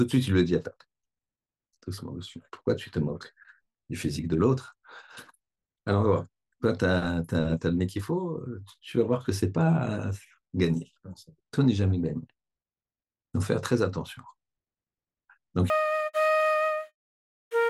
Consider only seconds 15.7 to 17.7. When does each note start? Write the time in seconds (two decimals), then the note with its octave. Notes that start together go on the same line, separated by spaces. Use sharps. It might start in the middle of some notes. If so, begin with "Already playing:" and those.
Already playing: D#5
16.14 D#5
17.52 A#4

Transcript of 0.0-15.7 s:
de suite, il le dit à ta. Pourquoi tu te moques du physique de l'autre? Alors, toi, tu as, le nez qu'il faut, tu vas voir que c'est pas gagné. Tout n'est jamais gagné. Donc, faire très attention. Donc